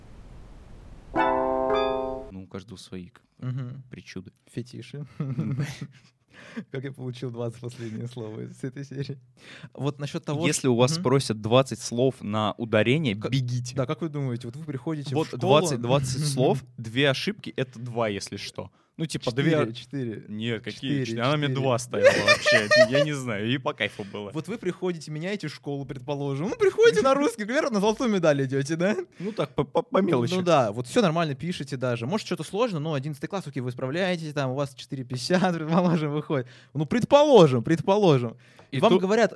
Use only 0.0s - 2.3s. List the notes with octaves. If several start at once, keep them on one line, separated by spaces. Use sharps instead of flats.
C3 E4 F#5 A5
G#4 D6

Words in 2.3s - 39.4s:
Ну, у каждого свои Мгм. причуды. Фетиши. Как я получил 20 последнее слово из этой серии. Вот насчет того, Если у вас Мгм. спросят 20 слов на ударение, Как- бегите. Да, как вы думаете, вот вы приходите Вот в школу... 20, 20 слов, две ошибки— это два, если что. Ну, типа, две... Четыре. Нет, какие? Четыре? Она мне два ставила вообще. Я не знаю, и по кайфу было. Вот вы приходите, меняете школу, предположим. Ну, приходите на русский, к примеру, на золотую медаль идете, да? Ну так, по, по- по мелочи. Ну да, вот все нормально пишете даже. Может, что-то сложно, но 11 класс, окей, вы справляетесь, там, у вас 4,50, предположим, выходит. Ну, предположим, предположим. И Вам тут- говорят,